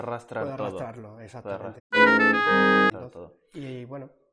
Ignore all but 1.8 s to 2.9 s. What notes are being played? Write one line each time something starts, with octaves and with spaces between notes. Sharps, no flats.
G#2 E3 A3 C#4 B4
A#4
A4
G#4
G#2 D#3 G3 C4 D#4